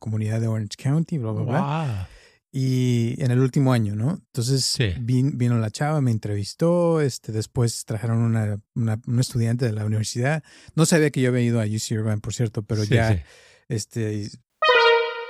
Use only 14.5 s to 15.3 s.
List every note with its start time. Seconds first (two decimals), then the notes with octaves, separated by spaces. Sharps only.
14.62 D#5
14.68 B4
14.75 A#4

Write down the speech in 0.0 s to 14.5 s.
comunidad de Orange County, bla, bla, bla. Y en el último año, ¿no? Entonces vino la chava, me entrevistó, este, después trajeron una, una, estudiante de la universidad. No sabía que yo había ido a UC Irvine, por cierto, pero ya este,